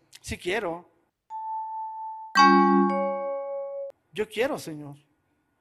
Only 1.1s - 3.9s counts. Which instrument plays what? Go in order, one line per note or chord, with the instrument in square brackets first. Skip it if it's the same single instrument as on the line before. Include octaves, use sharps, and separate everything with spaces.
[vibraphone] A5
[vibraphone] G3 C#4 F4 [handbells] G#5 C#6 G6
[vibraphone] C#5